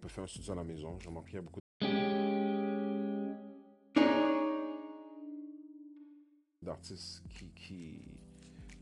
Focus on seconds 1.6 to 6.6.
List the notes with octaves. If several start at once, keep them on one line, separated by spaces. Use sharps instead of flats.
G#3 C#4 G4
D4 D#4 G#4 C#5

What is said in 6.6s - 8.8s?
d'artistes qui,